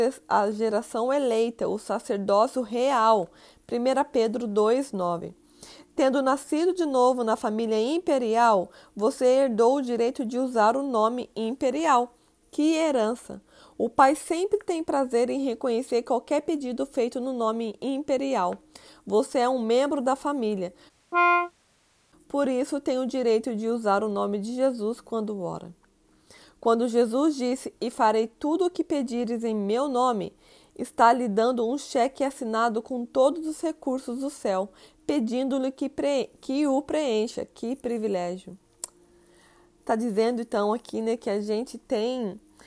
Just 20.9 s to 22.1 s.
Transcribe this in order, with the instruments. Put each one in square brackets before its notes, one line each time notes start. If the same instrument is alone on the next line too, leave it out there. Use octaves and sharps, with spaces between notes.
[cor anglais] F4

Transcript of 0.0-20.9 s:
a geração eleita, o sacerdócio real. 1 Pedro 2,9. Tendo nascido de novo na família imperial, você herdou o direito de usar o nome imperial. Que herança! O pai sempre tem prazer em reconhecer qualquer pedido feito no nome imperial. Você é um membro da família,